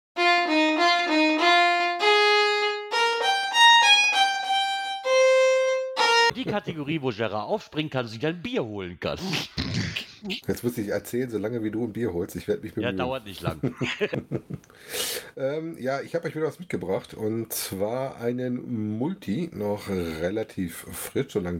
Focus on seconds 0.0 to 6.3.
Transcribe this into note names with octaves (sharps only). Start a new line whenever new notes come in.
F4
D#4
F4
D#4
F4
G#4
A#4
G5
A#5
G#5
G5
G5
C5
A#4